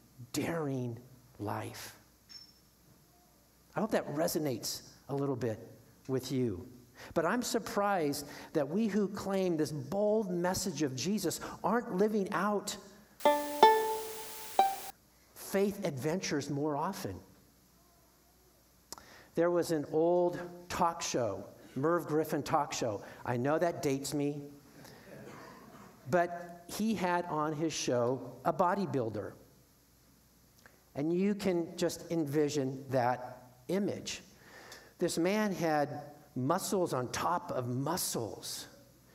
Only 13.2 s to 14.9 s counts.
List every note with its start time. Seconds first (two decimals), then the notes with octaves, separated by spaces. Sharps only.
13.25 D4
13.63 A4
14.59 G5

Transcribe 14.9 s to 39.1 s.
faith adventures more often. There was an old talk show, Merv Griffin talk show. I know that dates me, but he had on his show a bodybuilder. And you can just envision that image. This man had muscles on top of muscles.